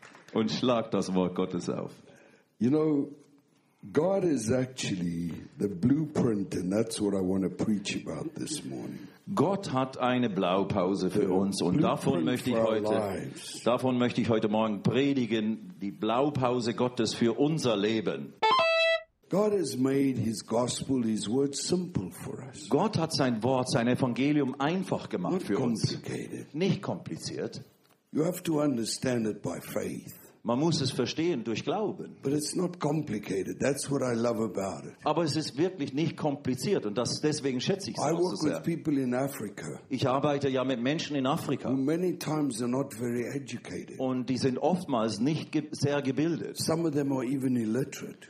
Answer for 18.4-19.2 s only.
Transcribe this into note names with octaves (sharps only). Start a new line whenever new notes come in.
A4
C6
E5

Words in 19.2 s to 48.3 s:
God has made His gospel, His word simple for us, Gott hat sein Wort, sein Evangelium einfach gemacht für uns. Nicht kompliziert. You have to understand it by faith, Man muss es verstehen durch Glauben. but it's not complicated. That's what I love about it. Aber es ist wirklich nicht kompliziert und das, deswegen schätze ich es I auch so work with sehr. people in Africa Ich arbeite ja mit Menschen in who Afrika many times are not very educated. und die sind oftmals nicht ge sehr gebildet. Some of them are even illiterate.